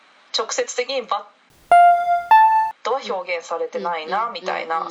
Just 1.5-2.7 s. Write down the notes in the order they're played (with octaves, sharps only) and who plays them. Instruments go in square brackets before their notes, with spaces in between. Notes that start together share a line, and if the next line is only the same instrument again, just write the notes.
[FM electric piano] F5
A5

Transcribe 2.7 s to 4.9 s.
とは表現されてないなうんみたいうんな。